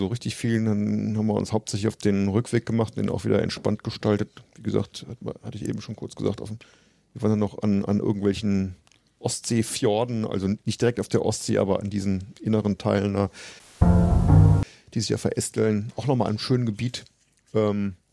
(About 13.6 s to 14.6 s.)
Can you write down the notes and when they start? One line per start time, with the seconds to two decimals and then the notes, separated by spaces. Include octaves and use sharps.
13.81 D1 F2 A2 F3
14.10 F#1 C2
14.27 C2 G2 D#3 C#4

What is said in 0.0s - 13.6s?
so richtig viel. Dann haben wir uns hauptsächlich auf den Rückweg gemacht, den auch wieder entspannt gestaltet. Wie gesagt, hat- hatte ich eben schon kurz gesagt, auf, dem- wir waren dann noch an, an irgendwelchen Ostseefjorden, also nicht direkt auf der Ostsee, aber an diesen inneren Teilen da,